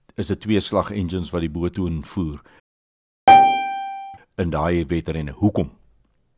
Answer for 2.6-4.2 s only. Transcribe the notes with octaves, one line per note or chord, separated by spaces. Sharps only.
G5